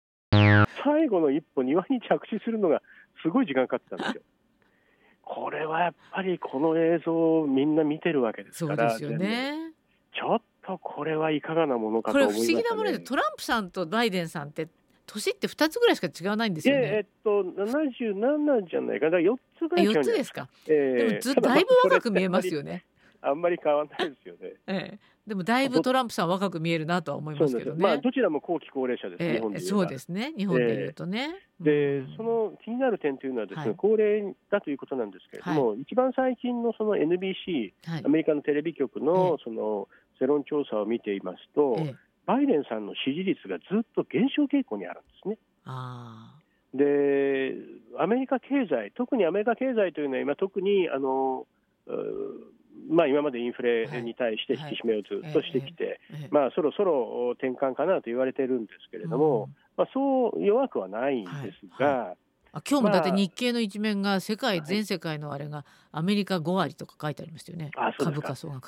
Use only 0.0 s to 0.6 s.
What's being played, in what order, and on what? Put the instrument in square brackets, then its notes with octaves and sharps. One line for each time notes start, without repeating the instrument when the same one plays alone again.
[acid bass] G#2